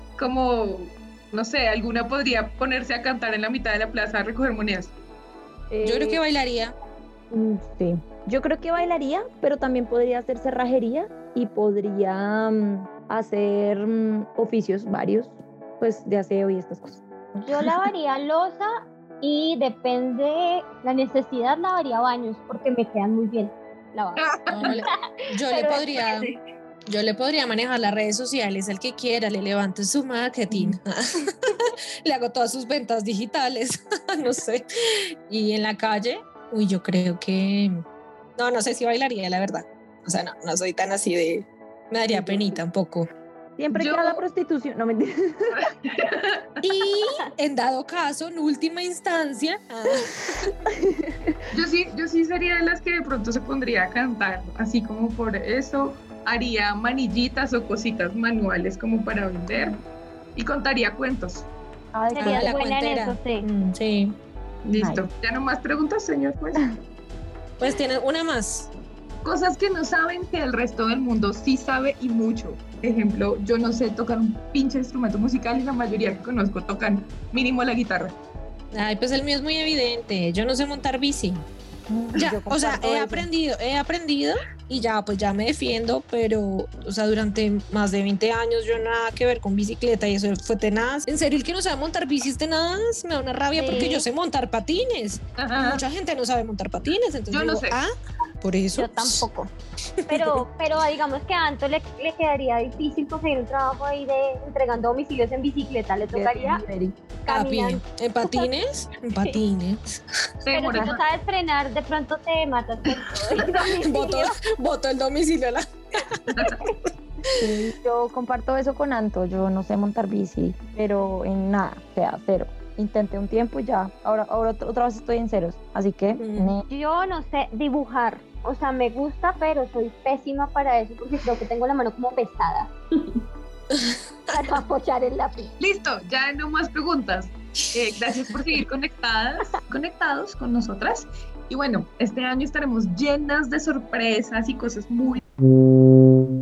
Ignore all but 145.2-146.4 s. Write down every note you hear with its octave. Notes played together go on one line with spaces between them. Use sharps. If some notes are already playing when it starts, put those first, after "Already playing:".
C3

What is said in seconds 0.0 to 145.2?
Como, no sé, alguna podría ponerse a cantar en la mitad de la plaza a recoger monedas. Yo creo que Eh, bailaría. Mm, Sí. Yo creo que bailaría, pero también podría hacer cerrajería y podría mm, hacer mm, oficios varios, pues de aseo y estas cosas. Yo lavaría losa y depende la necesidad lavaría baños porque me quedan muy bien lavados. No, le- yo le podría, yo le podría manejar las redes sociales al que quiera, le levanto su marketing, le hago todas sus ventas digitales, no sé. Y en la calle, uy, yo creo que no, no sé si bailaría, la verdad. O sea, no, no soy tan así de, me daría penita un poco. Siempre Yo- queda la prostitución, no mentiras. Y en dado caso, en última instancia, ah, Yo sí, yo sí sería de las que de pronto se pondría a cantar, así como por eso haría manillitas o cositas manuales como para vender y contaría cuentos. Ay, Ah, Serías la buena en cuentera. eso, sí. mm, sí. Listo. Ya no más preguntas, señor juez. Pues tiene una más. Cosas que no saben que el resto del mundo sí sabe y mucho. Ejemplo, yo no sé tocar un pinche instrumento musical y la mayoría que conozco tocan mínimo la guitarra. Ay, pues el mío es muy evidente. Yo no sé montar bici. Mm, Ya, o sea, he eso. aprendido, he aprendido y ya, pues ya me defiendo, pero, o sea, durante más de 20 años yo nada que ver con bicicleta y eso fue tenaz. En serio, el que no sabe montar bici es tenaz, me da una rabia porque yo sé montar patines. Ajá. Mucha gente no sabe montar patines, entonces Yo no sé. ah, por eso. Yo tampoco. Pero, pero digamos que a Anto le, le quedaría difícil conseguir un trabajo ahí de entregando domicilios en bicicleta. Le tocaría Delivery. A pie. caminando. En patines, en patines. Pero si no sabes frenar, de pronto te matas domicilio. Voto, el domicilio a la Sí, yo comparto eso con Anto. Yo no sé montar bici, pero en nada, o sea, cero. Intenté un tiempo y ya. Ahora, ahora ot- otra vez estoy en ceros. Así que, Mm. Yo no sé dibujar. O sea, me gusta, pero soy pésima para eso porque creo que tengo la mano como pesada. para apoyar el lápiz. Listo, ya no más preguntas. Eh, gracias por seguir conectadas, conectados con nosotras. Y bueno, este año estaremos llenas de sorpresas y cosas muy